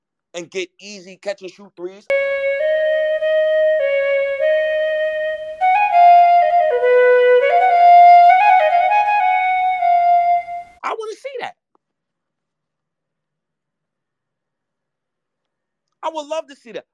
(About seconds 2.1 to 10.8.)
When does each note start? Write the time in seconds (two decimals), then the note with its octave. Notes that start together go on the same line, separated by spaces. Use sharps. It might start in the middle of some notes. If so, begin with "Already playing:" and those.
Already playing: C#5
2.59 D#5
3.20 D#5
3.79 C#5
4.40 D#5
5.60 F#5
5.75 G#5
5.90 F5
6.42 D#5
6.50 F5
6.60 D#5
6.70 B4
6.80 B4
7.40 C#5
7.50 F5
7.60 F#5
7.69 F5
8.29 F#5
8.40 G#5
8.49 F#5
8.59 D#5
8.70 F5
8.80 F#5
8.89 G#5
9.05 G#5
9.19 F#5
9.79 F5